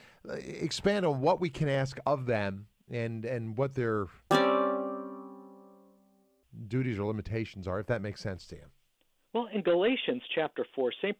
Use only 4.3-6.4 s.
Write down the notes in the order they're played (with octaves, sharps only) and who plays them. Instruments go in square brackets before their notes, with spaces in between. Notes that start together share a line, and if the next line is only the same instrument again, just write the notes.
[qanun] G3 C4 C#4 D5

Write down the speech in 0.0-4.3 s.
uh, expand on what we can ask of them and and what their